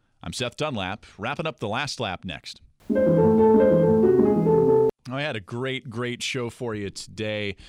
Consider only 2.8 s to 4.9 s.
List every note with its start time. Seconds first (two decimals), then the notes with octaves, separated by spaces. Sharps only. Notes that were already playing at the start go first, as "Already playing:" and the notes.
2.89 G#3
2.95 C5
3.06 E3
3.17 A2 A4
3.38 A2 A4
3.54 G#3
3.60 C5
3.70 E3
3.82 A4
3.87 A2
4.03 C3 F#4
4.19 G#3
4.25 G#4
4.35 E3
4.46 A4
4.52 C3
4.67 C3 A4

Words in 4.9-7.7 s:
Oh, I had a great, great show for you today.